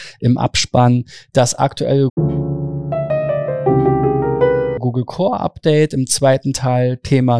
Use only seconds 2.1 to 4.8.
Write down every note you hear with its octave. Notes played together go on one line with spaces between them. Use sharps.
D2 C#3 F3 A3 C#4
E5
D#5
D5
C5
C#2 C3 E3 G4
G4
G#4
A#4
B4